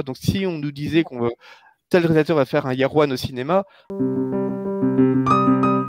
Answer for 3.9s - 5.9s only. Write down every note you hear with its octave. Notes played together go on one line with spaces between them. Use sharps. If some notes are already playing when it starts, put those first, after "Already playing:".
Already playing: G3
C3
C3
G3
G3
G3
C3
C3
C3
D6
G3 D#6
C3
G3 D#6